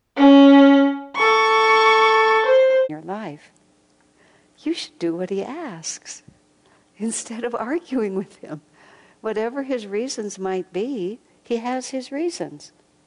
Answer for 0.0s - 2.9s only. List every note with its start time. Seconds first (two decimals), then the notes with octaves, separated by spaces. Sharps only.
0.17 C#4
1.16 A4 C#6
2.46 C5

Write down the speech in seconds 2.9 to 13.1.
your life, you should do what he asks instead of arguing with him. Whatever his reasons might be, he has his reasons.